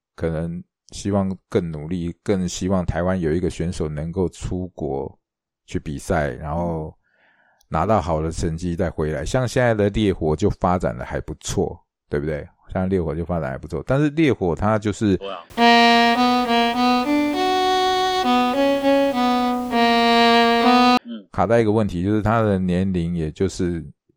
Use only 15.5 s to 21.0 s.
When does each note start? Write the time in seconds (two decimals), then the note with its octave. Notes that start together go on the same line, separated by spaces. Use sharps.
15.58 A#3
16.17 B3
16.47 A#3
16.76 B3
17.06 D4
17.36 F#4
18.25 B3
18.55 C#4
18.83 C#4
19.14 B3
19.73 A#3
20.62 B3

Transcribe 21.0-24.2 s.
卡在一个问题，就是他的年龄也就是